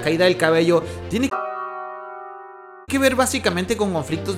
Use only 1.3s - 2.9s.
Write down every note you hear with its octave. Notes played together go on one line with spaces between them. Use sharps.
G3 F#4 D#5 E6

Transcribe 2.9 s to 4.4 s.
que ver básicamente con conflictos